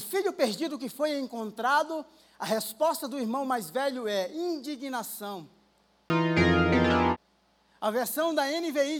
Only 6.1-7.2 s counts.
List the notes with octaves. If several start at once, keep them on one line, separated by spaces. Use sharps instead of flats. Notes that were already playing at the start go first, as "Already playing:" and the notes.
Already playing: E3 D#4 F4
F2 G#4 A#4
B3 G4 A4
F4
D4 E4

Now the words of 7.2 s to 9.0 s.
A versão da NVI